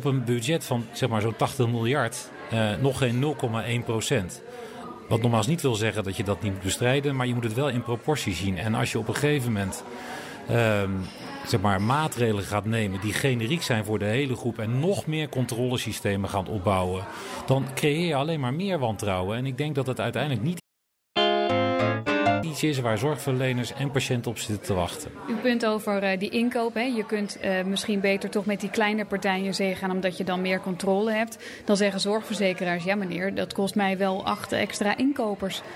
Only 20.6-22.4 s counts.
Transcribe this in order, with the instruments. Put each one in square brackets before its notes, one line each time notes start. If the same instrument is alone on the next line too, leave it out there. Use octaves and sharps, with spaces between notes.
[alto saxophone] G#3 [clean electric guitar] F4
[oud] G#2 [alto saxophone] C4
[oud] A2 C#4 D#5
[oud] G3 G#3 D#4 [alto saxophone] D4
[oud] G#2 F5